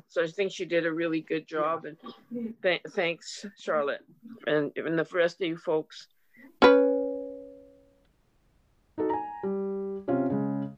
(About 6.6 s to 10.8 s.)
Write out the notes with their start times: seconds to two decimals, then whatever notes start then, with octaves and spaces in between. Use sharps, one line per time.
6.62 C#4 B4
8.98 D#4 F#4 A4
9.10 G#5 A#5
9.43 G3
10.08 C3 C#4 F4
10.30 C#3 G#3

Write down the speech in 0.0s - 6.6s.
So I think she did a really good job. And th- thanks, Charlotte, and, and the rest of you folks